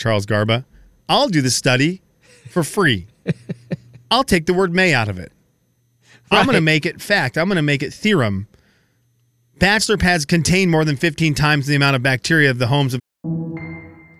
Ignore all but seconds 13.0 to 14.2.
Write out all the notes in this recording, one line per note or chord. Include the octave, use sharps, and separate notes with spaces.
E3
C7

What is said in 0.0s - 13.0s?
Charles Gerba. I'll do the study for free. I'll take the word may out of it. I'm going to make it fact. I'm going to make it theorem. Bachelor pads contain more than 15 times the amount of bacteria of the homes of